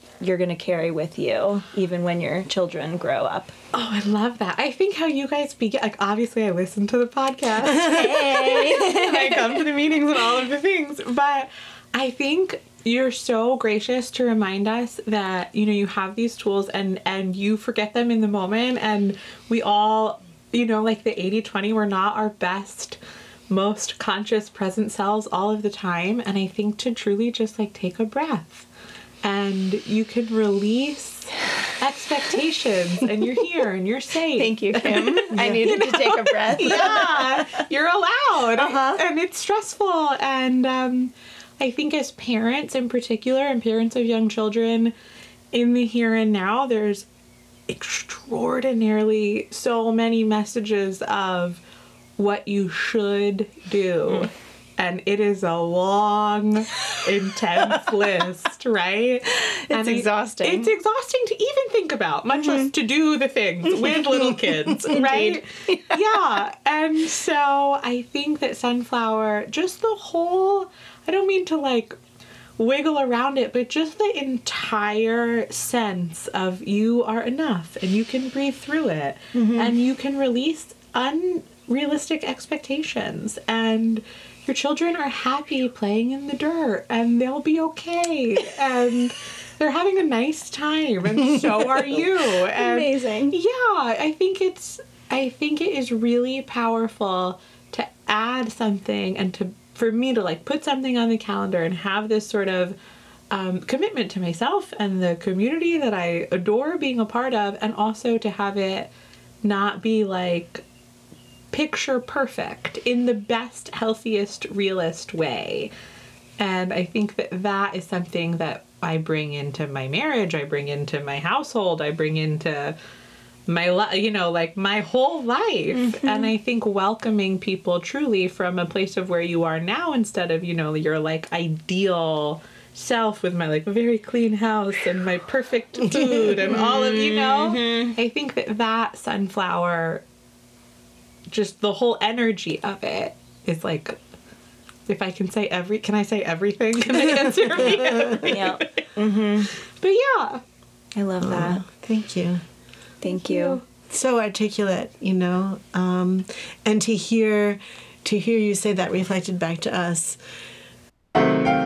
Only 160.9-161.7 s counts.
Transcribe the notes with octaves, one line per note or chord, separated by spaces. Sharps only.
C3 D#3 F#3 A3 C4 E5 F#5
F5 G5